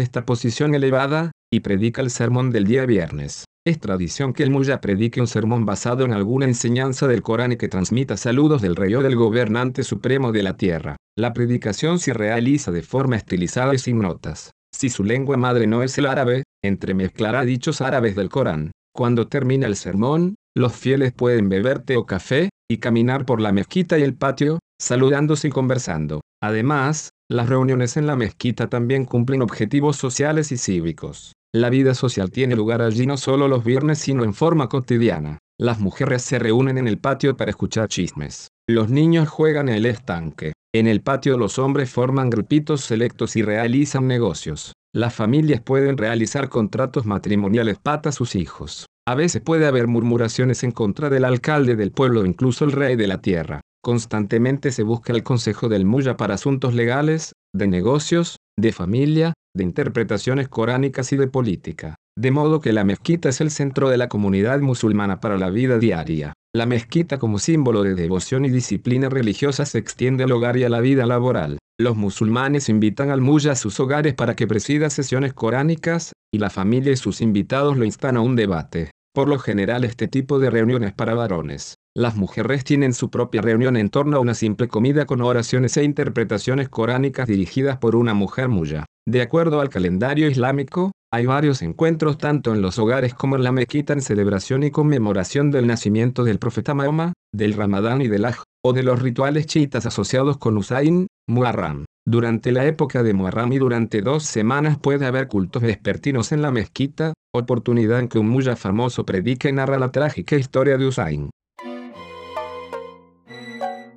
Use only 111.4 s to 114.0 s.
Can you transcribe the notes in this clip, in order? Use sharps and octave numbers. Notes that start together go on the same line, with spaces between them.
B3 F4 D5 B5
F2 B4 C6
D#5 A5 D6
A#4 C5
B2 A#3 B6
C#5 F#5 G5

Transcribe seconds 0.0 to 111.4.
esta posición elevada, y predica el sermón del día viernes. Es tradición que el mulla predique un sermón basado en alguna enseñanza del Corán y que transmita saludos del rey o del gobernante supremo de la tierra. La predicación se realiza de forma estilizada y sin notas. Si su lengua madre no es el árabe, entremezclará dichos árabes del Corán. Cuando termina el sermón, los fieles pueden beber té o café, y caminar por la mezquita y el patio, saludándose y conversando. Además, las reuniones en la mezquita también cumplen objetivos sociales y cívicos. La vida social tiene lugar allí no solo los viernes sino en forma cotidiana. Las mujeres se reúnen en el patio para escuchar chismes. Los niños juegan en el estanque. En el patio los hombres forman grupitos selectos y realizan negocios. Las familias pueden realizar contratos matrimoniales para sus hijos. A veces puede haber murmuraciones en contra del alcalde del pueblo o incluso el rey de la tierra. Constantemente se busca el consejo del mulla para asuntos legales, de negocios, de familia, de interpretaciones coránicas y de política. De modo que la mezquita es el centro de la comunidad musulmana para la vida diaria. La mezquita como símbolo de devoción y disciplina religiosa se extiende al hogar y a la vida laboral. Los musulmanes invitan al mulla a sus hogares para que presida sesiones coránicas, y la familia y sus invitados lo instan a un debate. Por lo general este tipo de reuniones para varones. Las mujeres tienen su propia reunión en torno a una simple comida con oraciones e interpretaciones coránicas dirigidas por una mujer mulla. De acuerdo al calendario islámico, hay varios encuentros tanto en los hogares como en la mezquita en celebración y conmemoración del nacimiento del profeta Mahoma, del Ramadán y del Aj, o de los rituales chiitas asociados con Usain, Muharram. Durante la época de Muharram y durante dos semanas puede haber cultos vespertinos en la mezquita, oportunidad en que un mulla famoso predica y narra la trágica historia de Usain.